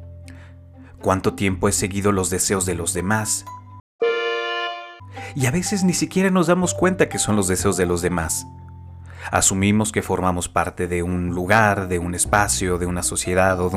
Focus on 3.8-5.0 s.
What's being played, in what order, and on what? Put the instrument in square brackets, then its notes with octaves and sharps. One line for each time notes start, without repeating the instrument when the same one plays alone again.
[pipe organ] F4 D5 [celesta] A#4